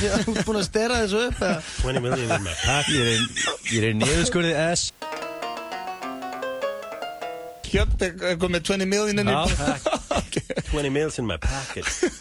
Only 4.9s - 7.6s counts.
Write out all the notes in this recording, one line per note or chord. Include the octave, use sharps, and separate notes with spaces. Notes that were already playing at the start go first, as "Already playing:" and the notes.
D#4
D#3 F4
E4
A#3 F4
E4
F#3 F4
F#4
C3 F4
F#4
C3
C5
G#3 C#5
E5
D#3
F5
E3 F5